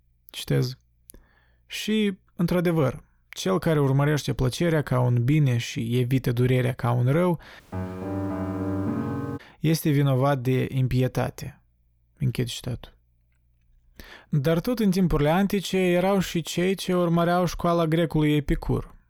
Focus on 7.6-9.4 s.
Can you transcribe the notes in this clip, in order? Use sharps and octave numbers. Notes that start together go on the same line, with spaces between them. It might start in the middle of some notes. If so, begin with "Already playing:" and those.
F#2
G2
F#2
G2
A#2 C#3